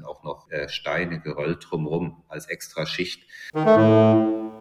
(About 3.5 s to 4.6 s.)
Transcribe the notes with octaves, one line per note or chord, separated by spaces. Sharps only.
D#3
A3
A2